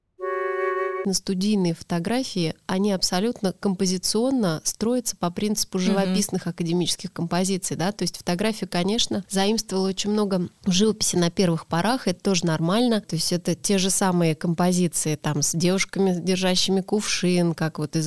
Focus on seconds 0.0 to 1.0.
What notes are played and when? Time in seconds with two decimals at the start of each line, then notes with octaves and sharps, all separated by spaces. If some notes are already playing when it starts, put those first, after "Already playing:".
0.20 F#4 G4 C#5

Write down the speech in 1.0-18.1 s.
на студийные фотографии. Они абсолютно композиционно строятся по принципу живописных mm-hmm. академических композиций. Да? То есть фотография, конечно, заимствовала очень много живописи записи на первых порах, это тоже нормально. То есть это те же самые композиции там с девушками, держащими кувшин, как вот из